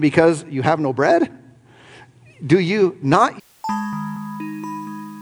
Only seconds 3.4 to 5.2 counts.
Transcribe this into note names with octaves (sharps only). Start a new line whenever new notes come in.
A5
G#3 B5
D#3
D#3
D#4
D#4 B5
G#3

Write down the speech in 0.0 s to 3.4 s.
because you have no bread? Do you not